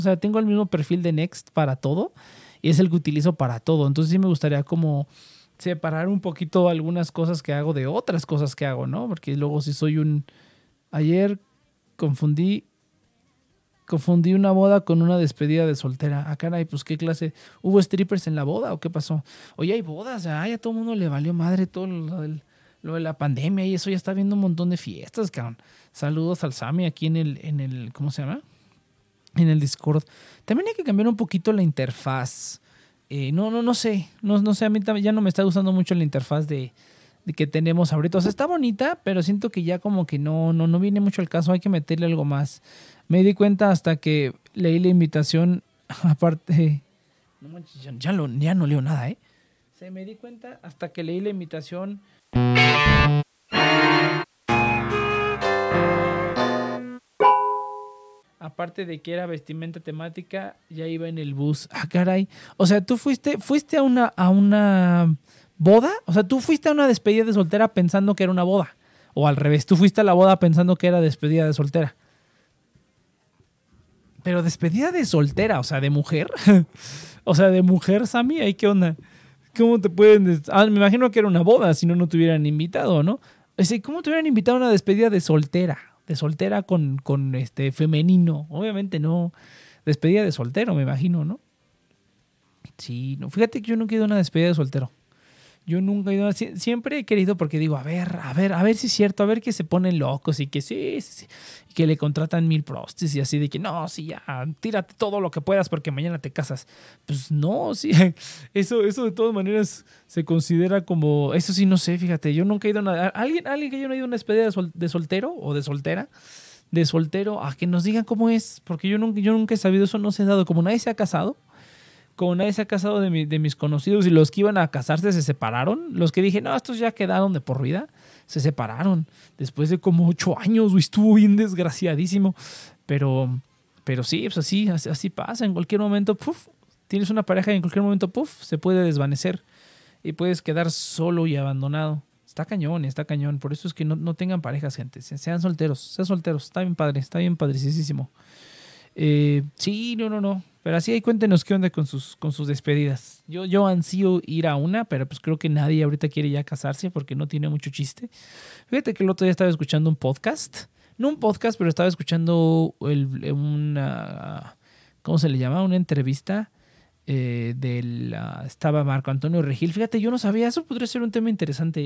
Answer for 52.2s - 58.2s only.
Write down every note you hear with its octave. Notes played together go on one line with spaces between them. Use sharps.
B2
A4 F#5
D3
D#1 C#2
D3
D3 D#3 D#4 F4 F#4 F6
C#2 A#2 G#5
G#4
G2 G3 C5
G#1 F3
B2 F3 G#3 B3
G#4 C5 G#5 B5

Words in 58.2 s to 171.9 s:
aparte de que era vestimenta temática, ya iba en el bus. Ah, caray. O sea, tú fuiste, fuiste a una, a una boda. O sea, tú fuiste a una despedida de soltera pensando que era una boda. O al revés, tú fuiste a la boda pensando que era despedida de soltera. Pero despedida de soltera, o sea, de mujer. o sea, de mujer, Sammy, ¿ahí qué onda? ¿Cómo te pueden.? Ah, me imagino que era una boda, si no, no te hubieran invitado, ¿no? ¿Cómo te hubieran invitado a una despedida de soltera? De soltera con, con este femenino. Obviamente no. Despedida de soltero, me imagino, ¿no? Sí, no. Fíjate que yo no quiero una despedida de soltero. Yo nunca he ido, siempre he querido porque digo, a ver, a ver, a ver si es cierto, a ver que se ponen locos y que sí, sí, sí y que le contratan mil prostis y así de que no, sí, ya, tírate todo lo que puedas porque mañana te casas. Pues no, sí, eso, eso de todas maneras se considera como, eso sí, no sé, fíjate, yo nunca he ido a nada. ¿Alguien, alguien que haya ido a una despedida de, soltero o de soltera? De soltero, a que nos digan cómo es, porque yo nunca, yo nunca he sabido eso, no se ha dado, como nadie se ha casado como nadie se ha casado de, mis conocidos y los que iban a casarse se separaron, los que dije, no, estos ya quedaron de por vida, se separaron después de como ocho años, estuvo bien desgraciadísimo, pero, pero sí, pues así, así, pasa, en cualquier momento, puff, tienes una pareja y en cualquier momento, puff, se puede desvanecer y puedes quedar solo y abandonado. Está cañón, está cañón. Por eso es que no, tengan parejas, gente. Sean solteros, sean solteros. Está bien padre, está bien padricísimo. Eh, sí, no, no, no. Pero así ahí cuéntenos qué onda con sus, con sus despedidas. Yo, yo ansío ir a una, pero pues creo que nadie ahorita quiere ya casarse porque no tiene mucho chiste. Fíjate que el otro día estaba escuchando un podcast. No un podcast, pero estaba escuchando el, una... ¿Cómo se le llama? Una entrevista eh, del... estaba Marco Antonio Regil. Fíjate, yo no sabía, eso podría ser un tema interesante.